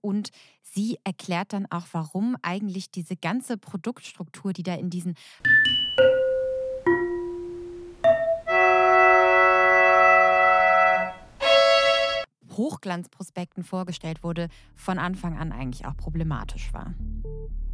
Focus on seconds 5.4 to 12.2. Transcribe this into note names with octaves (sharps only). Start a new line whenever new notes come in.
A6
F#7
C5
F4
E5
F#3 E5
C#5 E5